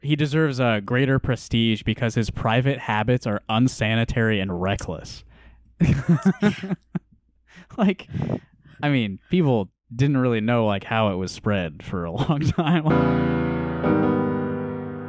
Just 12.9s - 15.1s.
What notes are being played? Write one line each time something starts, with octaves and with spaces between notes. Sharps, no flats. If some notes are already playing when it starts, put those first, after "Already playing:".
Already playing: E2 C#3 E3 G3 B3
G#2 D#3 G3 B3
B3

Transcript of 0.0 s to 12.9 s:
He deserves a greater prestige because his private habits are unsanitary and reckless. like, I mean, people didn't really know like how it was spread for a long time.